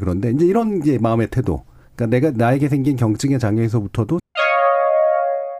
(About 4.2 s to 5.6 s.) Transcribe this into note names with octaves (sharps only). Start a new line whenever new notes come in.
C#5 D#5 F5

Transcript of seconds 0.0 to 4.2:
그런데 이제 이런 이제 마음의 태도. 그러니까 내가 나에게 생긴 경증의 장애에서부터도